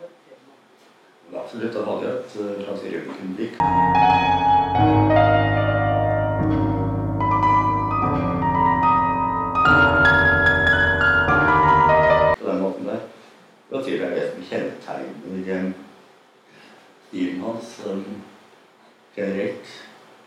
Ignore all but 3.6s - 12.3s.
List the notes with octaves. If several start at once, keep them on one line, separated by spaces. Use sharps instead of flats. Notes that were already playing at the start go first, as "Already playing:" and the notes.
Already playing: F#1 F2 D3 G#5 A#5
G#5
F#5
G#5
G#1 G#2 D#3 F#5
D#5
F5
D5
G#1 F#2 D#3
B5
D6
B5
B5
D#6
F1 F2 D3 D6
A#5
B5
A#5
D#6
D#6
F1 D#2 D3 F6
G#6
G#6
G#6
F#6
F6
D#2 D3 D6
B5
A#5
B5
D#5
D#5
D5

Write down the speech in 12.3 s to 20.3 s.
på den måten der. Det var tydelig det som kjennetegner eh, stilen hans generelt.